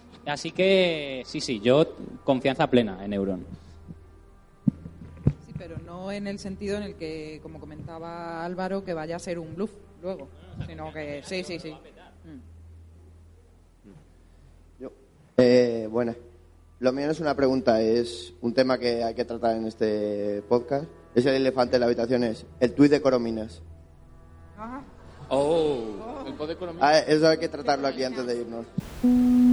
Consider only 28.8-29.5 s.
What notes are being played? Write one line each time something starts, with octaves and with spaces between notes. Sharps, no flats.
B3